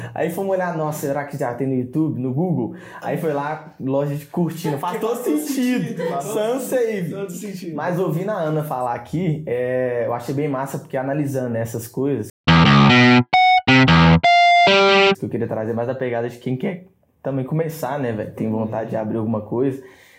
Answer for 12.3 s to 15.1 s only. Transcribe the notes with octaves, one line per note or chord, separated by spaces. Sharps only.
E2
C#2
B2
F#5
C3
E2
F5
G3